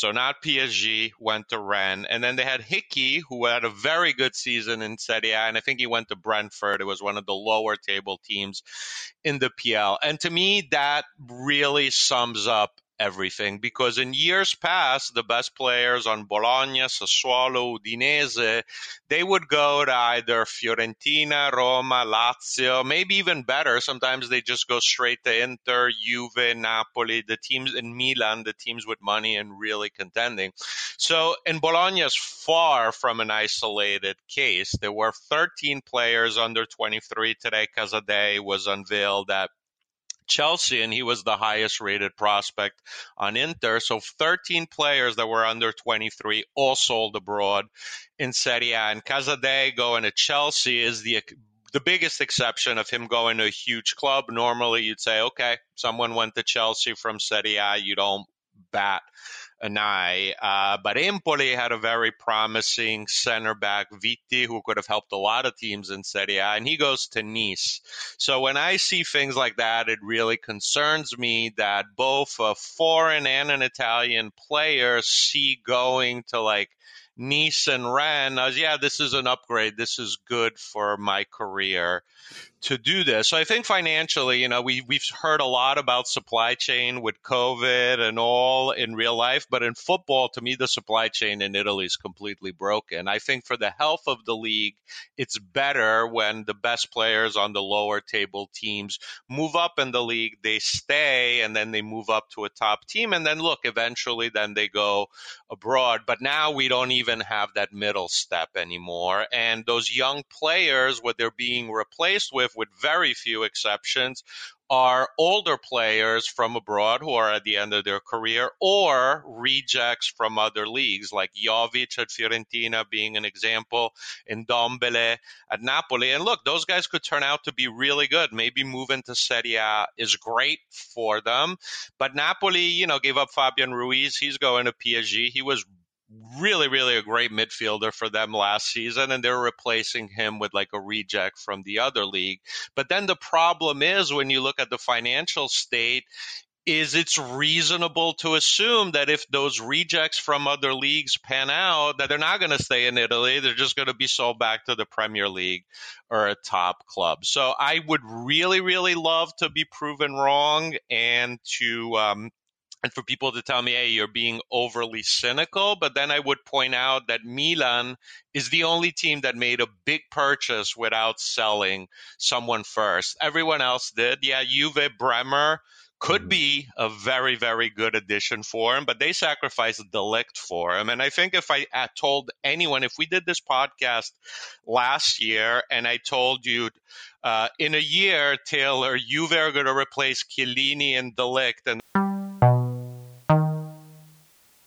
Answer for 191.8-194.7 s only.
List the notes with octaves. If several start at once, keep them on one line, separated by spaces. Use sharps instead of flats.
G3
B2
D#3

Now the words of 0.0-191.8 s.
So not PSG, went to Rennes. And then they had Hickey, who had a very good season in Serie A. And I think he went to Brentford. It was one of the lower table teams in the PL. And to me, that really sums up everything because in years past, the best players on Bologna, Sassuolo, Udinese, they would go to either Fiorentina, Roma, Lazio, maybe even better. Sometimes they just go straight to Inter, Juve, Napoli, the teams in Milan, the teams with money and really contending. So, and Bologna is far from an isolated case. There were 13 players under 23 today. Casadei was unveiled at Chelsea, and he was the highest rated prospect on Inter. So 13 players that were under 23 all sold abroad in Serie A. And Casadei going to Chelsea is the the biggest exception of him going to a huge club. Normally, you'd say, okay, someone went to Chelsea from Serie A. You don't bat an eye. Uh, but Empoli had a very promising center back, Viti, who could have helped a lot of teams in Serie A, and he goes to Nice. So when I see things like that, it really concerns me that both a foreign and an Italian player see going to like Nice and Rennes. I was, yeah, this is an upgrade. This is good for my career to do this. So I think financially, you know, we we've heard a lot about supply chain with COVID and all in real life, but in football, to me, the supply chain in Italy is completely broken. I think for the health of the league, it's better when the best players on the lower table teams move up in the league, they stay, and then they move up to a top team, and then look, eventually, then they go abroad. But now we don't even have that middle step anymore, and those young players, what they're being replaced with with very few exceptions, are older players from abroad who are at the end of their career or rejects from other leagues, like Jovic at Fiorentina being an example, and Ndombele at Napoli. And look, those guys could turn out to be really good. Maybe moving to Serie A is great for them. But Napoli, you know, gave up Fabian Ruiz. He's going to PSG. He was really, really a great midfielder for them last season, and they're replacing him with like a reject from the other league. But then the problem is when you look at the financial state, is it's reasonable to assume that if those rejects from other leagues pan out, that they're not going to stay in Italy. They're just going to be sold back to the Premier League or a top club. So I would really, really love to be proven wrong and to um, and for people to tell me, hey, you're being overly cynical. But then I would point out that Milan is the only team that made a big purchase without selling someone first. Everyone else did. Yeah, Juve, Bremer could mm-hmm. be a very, very good addition for him, but they sacrificed de Ligt for him. And I think if I told anyone, if we did this podcast last year and I told you, uh, in a year, Taylor, Juve are going to replace Chiellini and de Ligt, and